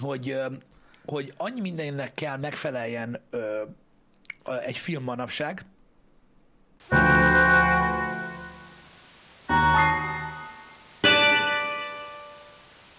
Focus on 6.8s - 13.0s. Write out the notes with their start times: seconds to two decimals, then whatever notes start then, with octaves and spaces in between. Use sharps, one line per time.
6.92 D2 F3 F#4 B4 C5 G5
9.49 D#2 F#4 A#5
9.74 A5 D#6 C7
11.04 B4 D5 A5